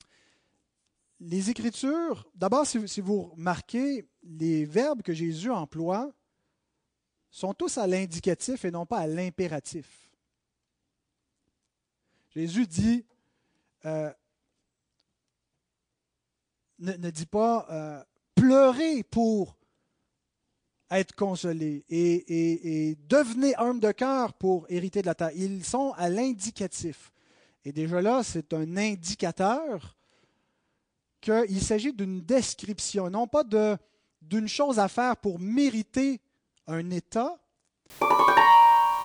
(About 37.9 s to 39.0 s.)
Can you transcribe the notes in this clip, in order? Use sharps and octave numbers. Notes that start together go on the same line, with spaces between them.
D6
B5
C#6
G5
A#5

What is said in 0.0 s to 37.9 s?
Les Écritures, d'abord, si, si, vous remarquez, les verbes que Jésus emploie sont tous à l'indicatif et non pas à l'impératif. Jésus dit, euh, ne, dit pas euh, pleurez pour être consolé et, devenez homme de cœur pour hériter de la terre. Ils sont à l'indicatif. Et déjà là, c'est un indicateur qu'il s'agit d'une description, non pas d'une chose à faire pour mériter un état,